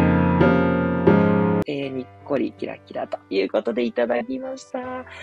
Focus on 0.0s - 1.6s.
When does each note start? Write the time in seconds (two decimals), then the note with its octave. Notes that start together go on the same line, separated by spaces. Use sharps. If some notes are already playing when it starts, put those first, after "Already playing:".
Already playing: F2 C#3 F3 A#3 D#4
0.39 C3 F3 A#3 C#4
1.07 G#2 F3 G#3 C#4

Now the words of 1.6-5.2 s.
えー、にっこりキラキラということでいただきました。